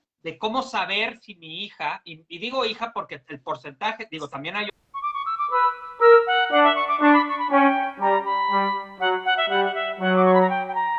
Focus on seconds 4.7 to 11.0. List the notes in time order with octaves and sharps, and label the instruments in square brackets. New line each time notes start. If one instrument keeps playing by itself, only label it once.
[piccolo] C#6
D6
C#6
E6
D6
[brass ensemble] B4 [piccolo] E6
[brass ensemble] A#4 [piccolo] E6
[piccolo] F#5
[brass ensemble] D4 [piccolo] F#5
[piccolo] E5
C#6
D6
[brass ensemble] D4 [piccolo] C#6
[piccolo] B5
C#6
B5
[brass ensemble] C#4 [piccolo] G5
[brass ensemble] G3 [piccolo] A#5
[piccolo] B5
[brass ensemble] G3
[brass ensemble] F#3 [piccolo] F#5
[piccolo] F#5
E5
[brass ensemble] G3 [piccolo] F#5
[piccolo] F#5
E5
[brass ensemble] F#3 [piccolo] F#5
[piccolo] D6
C#6
B5
A#5
G5
G5
A#5